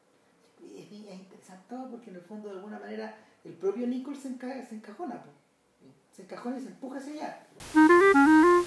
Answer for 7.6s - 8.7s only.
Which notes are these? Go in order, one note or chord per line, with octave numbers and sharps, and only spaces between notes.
D#4
F4
G4
C#4
D#4
F4